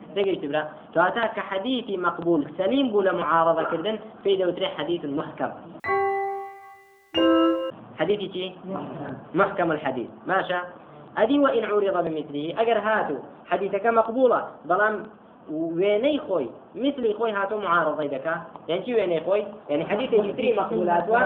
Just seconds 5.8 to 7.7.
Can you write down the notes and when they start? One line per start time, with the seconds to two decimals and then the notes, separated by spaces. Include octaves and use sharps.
5.84 G4 C#6 B6
7.14 E4 C5 F7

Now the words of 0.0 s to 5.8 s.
تقدر تبرا تواتا كحديث مقبول. سليم بولا معارضة كردن. في دوتري حديث محكم.